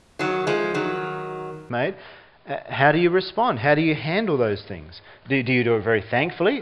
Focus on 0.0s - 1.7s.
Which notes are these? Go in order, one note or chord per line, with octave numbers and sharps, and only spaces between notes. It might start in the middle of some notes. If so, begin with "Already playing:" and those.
D#3 F#3
F3 G#3
D#3 F#3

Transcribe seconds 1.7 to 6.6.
made, uh, how do you respond? How do you handle those things? Do, do you do it very thankfully?